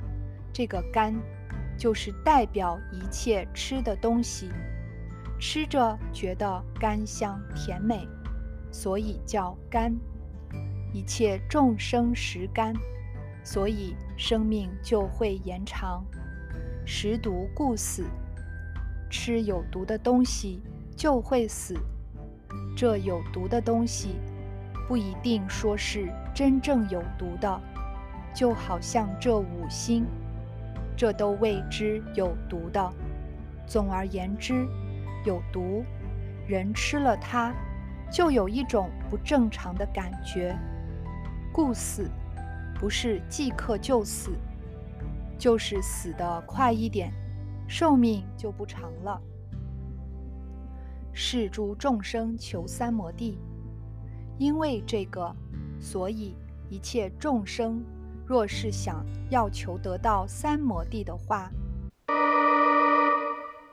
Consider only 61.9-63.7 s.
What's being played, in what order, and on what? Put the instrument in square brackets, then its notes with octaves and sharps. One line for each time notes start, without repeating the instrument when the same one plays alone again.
[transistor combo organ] D4 A#4 B4 D5 D#5